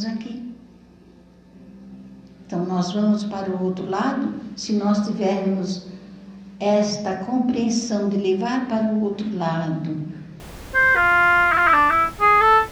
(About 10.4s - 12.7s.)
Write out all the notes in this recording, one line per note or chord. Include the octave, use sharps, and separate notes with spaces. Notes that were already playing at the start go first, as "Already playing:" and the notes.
C5
F4
E4
F4
E4
D4
E4
G#4
A4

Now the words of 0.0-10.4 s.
aqui. Então, nós vamos para o outro lado se nós tivermos esta compreensão de levar para o outro lado